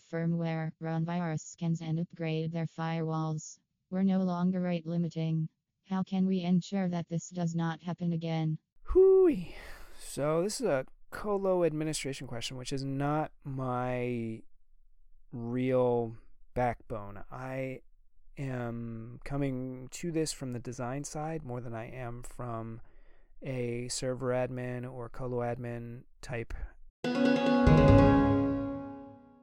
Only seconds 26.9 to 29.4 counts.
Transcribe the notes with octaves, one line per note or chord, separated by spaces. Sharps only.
B3
C#4
B3
C#4
B3
D#3 G#3
C#3
G#2 C#3
C#4